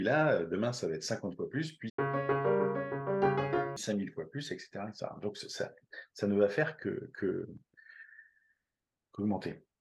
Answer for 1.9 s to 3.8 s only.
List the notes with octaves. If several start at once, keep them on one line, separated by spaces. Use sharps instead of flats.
C#3
C#4
C#3 G#4
G3 A#4
C#3
C#4
C#3
G3
C#3 G4
C#4 G#4
C#3 F4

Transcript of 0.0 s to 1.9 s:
là, euh, demain, ça va être 50 fois plus, puis